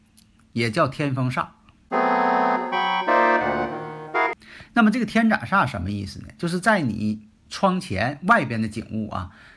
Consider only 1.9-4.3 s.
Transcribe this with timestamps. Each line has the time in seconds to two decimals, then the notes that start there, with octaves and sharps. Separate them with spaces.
1.92 F#3 A3 B3 C4 G#4
2.72 F#3 G5 B5 C#6
3.08 A#3 D#4 F4 C5 D5 E5
3.40 D2 A#2 F#5
3.70 D#3
4.14 E4 F#4 G#4 A#4 F5